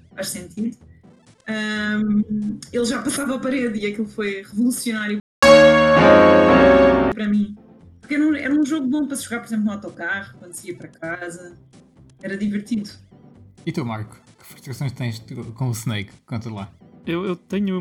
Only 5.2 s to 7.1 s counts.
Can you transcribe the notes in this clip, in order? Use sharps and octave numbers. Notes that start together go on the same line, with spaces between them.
D#2 D#3 A#3 C#5
F#2 F3 G#3 C4 D#4
C2 C3 F#3 A#3 C#4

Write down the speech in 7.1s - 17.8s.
para mim. Porque era um, era um jogo bom para se jogar, por exemplo, no autocarro, quando se ia para casa. Era divertido. E tu, Marco? frustrações tens com o Snake? Conta lá. Eu, eu, tenho